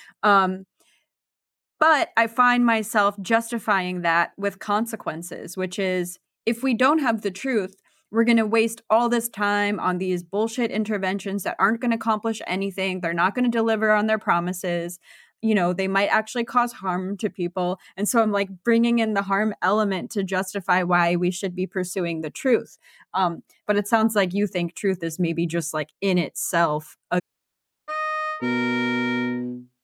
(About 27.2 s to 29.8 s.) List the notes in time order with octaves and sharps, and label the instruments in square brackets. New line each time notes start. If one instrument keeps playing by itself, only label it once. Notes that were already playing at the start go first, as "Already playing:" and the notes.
[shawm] D#5
[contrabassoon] B2 [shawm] A#4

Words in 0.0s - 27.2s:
Um but I find myself justifying that with consequences, which is if we don't have the truth, we're going to waste all this time on these bullshit interventions that aren't going to accomplish anything. They're not going to deliver on their promises. You know, they might actually cause harm to people. And so I'm like bringing in the harm element to justify why we should be pursuing the truth. Um, but it sounds like you think truth is maybe just like in itself a